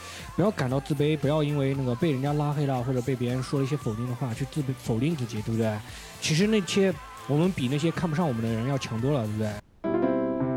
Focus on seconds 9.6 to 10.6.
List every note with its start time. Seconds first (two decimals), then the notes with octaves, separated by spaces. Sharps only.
9.84 B2 G3 E4
9.94 F4
10.02 C4 E4
10.40 C3